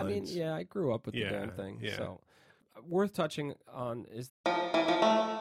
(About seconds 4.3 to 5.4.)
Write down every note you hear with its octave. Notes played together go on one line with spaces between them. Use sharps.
F3
E3
F3
A3